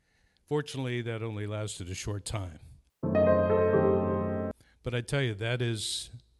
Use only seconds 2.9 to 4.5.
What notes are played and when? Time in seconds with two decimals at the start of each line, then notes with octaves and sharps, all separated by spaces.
3.03 F#2 D#3 A3 C4
3.15 D#5
3.26 C5
3.50 A4
3.73 F#2 D#3 A3 C4 G4